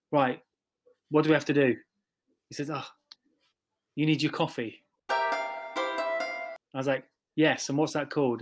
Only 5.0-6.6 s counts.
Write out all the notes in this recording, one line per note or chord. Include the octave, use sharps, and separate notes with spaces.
G4 A#4 D5 E5 G5
F5
E4 G4 C5 F5
E5
F5